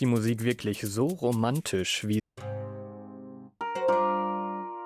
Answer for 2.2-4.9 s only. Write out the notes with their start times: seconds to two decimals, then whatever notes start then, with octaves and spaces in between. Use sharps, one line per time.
2.37 G#2 C3
3.61 A#4
3.75 F#4 C5
3.88 G3 D4 F4 A#4 D5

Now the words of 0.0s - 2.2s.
die Musik wirklich so romantisch, wie